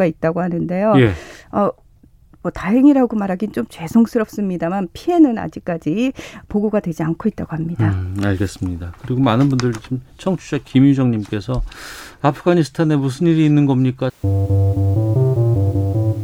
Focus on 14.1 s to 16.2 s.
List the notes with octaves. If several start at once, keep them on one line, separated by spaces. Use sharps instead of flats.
G2
G2
G2
A2
C3
A#2
G2
G2
A2